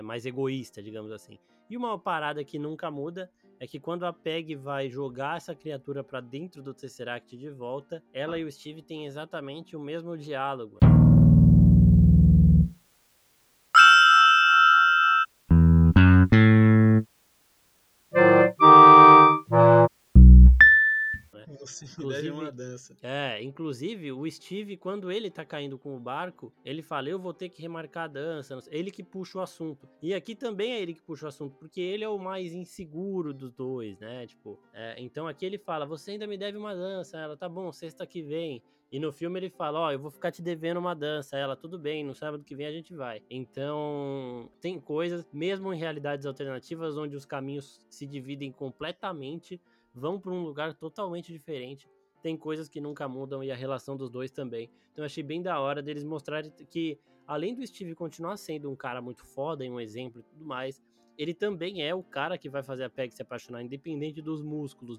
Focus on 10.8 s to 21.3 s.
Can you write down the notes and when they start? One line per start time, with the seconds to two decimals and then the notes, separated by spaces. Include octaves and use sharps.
10.82 A#1 D#2 D#3
13.75 E6 F6 G6 E7
15.51 E2
15.96 F#2
16.32 A2
18.15 A2 D#3 F#3 F4 C5 D5
18.61 D3 D#3 D#4 G4 D6
19.51 A#2 E3
20.16 B1
20.61 A6